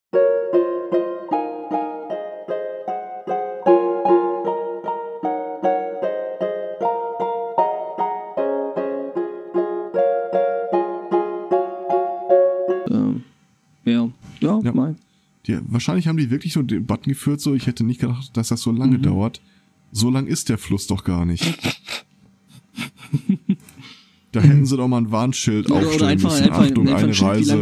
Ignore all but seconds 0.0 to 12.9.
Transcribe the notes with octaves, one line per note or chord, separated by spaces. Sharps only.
F#4 A#4 C#5
F4 C5 D#5
F4 C5 D#5
D#4 A#4 F5 G#5
D#4 A#4 F5 G#5
G#4 C5 D#5
G#4 C5 D#5
G#4 C5 F#5
G#4 C5 F#5
F4 A#4 C#5 G#5
F4 A#4 C#5 G#5
A#4 D#5 A#5
A#4 D#5 A#5
D#4 A#4 C#5 F#5
D#4 A#4 C#5 F#5
G#4 C5 D#5
G#4 C5 D#5
A#4 F5 A#5
A#4 F5 A#5
G#4 D#5 F#5 A#5
G#4 D#5 F#5 A#5
C#4 G#4 C5 D#5
C#4 G#4 C5 D#5
F4 G#4 D#5
F4 G#4 D#5
A#4 C#5 F5
A#4 C#5 F5
F4 G#4 D#5 G#5
F4 G#4 D#5 G#5
F#4 C#5 F5 G#5
F#4 C#5 F5 G#5
F#4 C#5 F5
F#4 C#5 F5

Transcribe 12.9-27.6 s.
Äh, ja, ja, Ja. mal. Die, wahrscheinlich haben die wirklich so den Button geführt, so ich hätte nicht gedacht, dass das so lange Mhm. dauert. So lang ist der Fluss doch gar nicht. da hätten sie doch mal ein Warnschild Oder, aufstellen oder einfach, müssen. einfach, Achtung, einfach eine ein Schild, wie lange Reise.